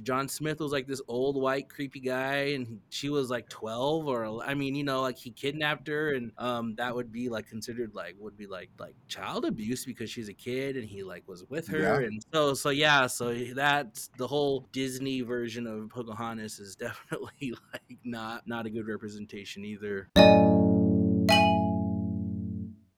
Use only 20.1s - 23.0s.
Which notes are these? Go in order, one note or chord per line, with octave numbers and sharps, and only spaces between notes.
F#2 A2 D5 D#5 G#5
E5 G#5 F#7